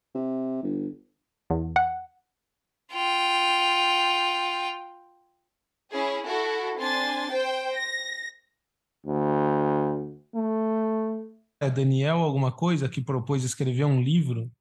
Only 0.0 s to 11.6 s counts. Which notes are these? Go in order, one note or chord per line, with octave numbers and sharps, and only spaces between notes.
C3
G1
E2
F#5
F4 G5
C#4 E4 G#4
E4 F#4 A4
C4 D4 G#5 C6 A6
C5 G5
A#6
D2
A3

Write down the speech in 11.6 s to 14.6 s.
É Daniel alguma coisa que propôs escrever um livro?